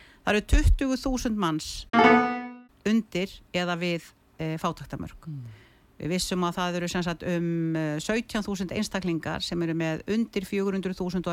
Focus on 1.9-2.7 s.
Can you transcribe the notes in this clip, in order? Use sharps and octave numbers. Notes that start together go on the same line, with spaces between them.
A#3
A4
B3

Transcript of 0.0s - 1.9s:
það eru 20.000 manns